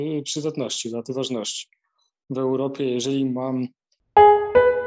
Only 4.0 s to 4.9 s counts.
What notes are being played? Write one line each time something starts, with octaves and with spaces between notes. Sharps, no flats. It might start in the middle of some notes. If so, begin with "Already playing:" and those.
G#4
B4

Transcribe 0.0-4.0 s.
przydatności, daty ważności. W Europie, jeżeli mam